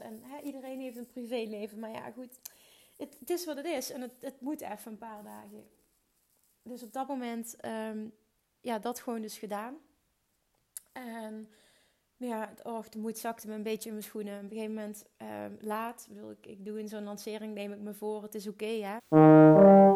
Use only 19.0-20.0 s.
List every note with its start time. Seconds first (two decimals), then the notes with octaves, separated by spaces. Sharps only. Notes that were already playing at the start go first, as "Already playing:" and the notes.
19.13 D#3
19.55 G3